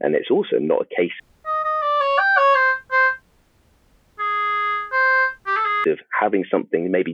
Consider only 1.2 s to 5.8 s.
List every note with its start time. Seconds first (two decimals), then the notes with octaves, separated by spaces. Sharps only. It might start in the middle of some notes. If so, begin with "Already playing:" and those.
1.46 D#5
1.64 D#5
1.82 D5
2.01 C#5
2.19 G5
2.37 C#5
2.55 C5
2.92 C5
4.19 G#4
4.92 C5
5.46 G4
5.57 A4
5.65 G#4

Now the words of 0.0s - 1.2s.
and it's also not a case